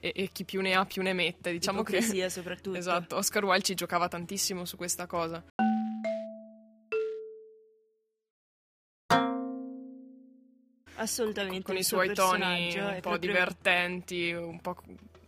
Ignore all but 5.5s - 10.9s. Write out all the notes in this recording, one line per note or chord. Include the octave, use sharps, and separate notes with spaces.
A3
E5
A4
A#3 C4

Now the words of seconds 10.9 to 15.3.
Assolutamente. Con i suoi toni un po' proprio... divertenti, un po'